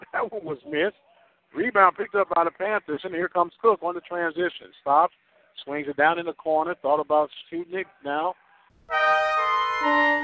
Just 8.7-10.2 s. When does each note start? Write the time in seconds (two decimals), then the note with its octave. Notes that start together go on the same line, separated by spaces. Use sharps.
8.91 A#4 D#5 G5
9.38 A4 B4 C6
9.83 D4 A#5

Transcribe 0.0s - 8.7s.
That one was missed. Rebound picked up by the Panthers, and here comes Cook on the transition. Stops, swings it down in the corner. Thought about shooting it now,